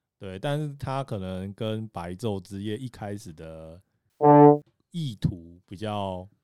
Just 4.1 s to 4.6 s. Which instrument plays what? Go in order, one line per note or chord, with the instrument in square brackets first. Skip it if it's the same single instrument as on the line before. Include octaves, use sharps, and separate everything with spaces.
[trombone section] D3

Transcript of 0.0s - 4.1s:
对，但是他可能跟白昼之夜一开始的